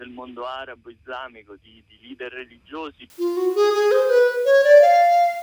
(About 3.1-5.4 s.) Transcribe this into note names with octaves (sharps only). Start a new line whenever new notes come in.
F4
F#4
G#4
G#4
C5
B4
C#5
D5
F5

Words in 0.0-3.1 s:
del mondo arabo islamico, di, di leader religiosi